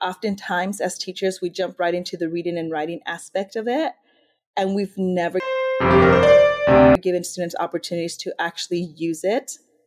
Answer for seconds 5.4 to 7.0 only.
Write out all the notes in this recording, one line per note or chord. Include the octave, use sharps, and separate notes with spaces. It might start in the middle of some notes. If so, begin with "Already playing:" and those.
Already playing: C5
G1 F2 C3
G4
A#4
C5
D5
D2 C3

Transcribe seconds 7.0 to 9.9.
given students opportunities to actually use it